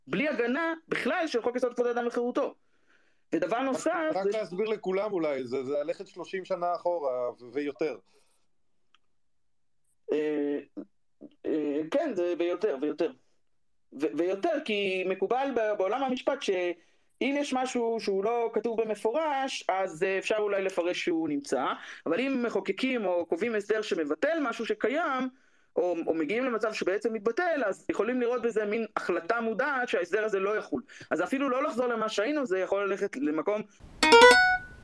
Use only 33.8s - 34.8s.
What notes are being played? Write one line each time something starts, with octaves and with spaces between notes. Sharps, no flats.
D#4
A#4
B4
F#5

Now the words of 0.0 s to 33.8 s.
בלי הגנה בכלל של חוק יסוד כבוד האדם וחירותו. ודבר נוסף... רק זה... להסביר לכולם אולי, זה, זה ללכת 30 שנה אחורה ויותר. אה, אה, כן, זה ויותר, ויותר. ויותר, כי מקובל בעולם המשפט ש... אם יש משהו שהוא לא כתוב במפורש, אז אה, אפשר אולי לפרש שהוא נמצא, אבל אם מחוקקים או קובעים הסדר שמבטל משהו שקיים, או, או מגיעים למצב שבעצם מתבטל, אז יכולים לראות בזה מין החלטה מודעת שההסדר הזה לא יחול. אז אפילו לא לחזור למה שהיינו, זה יכול ללכת למקום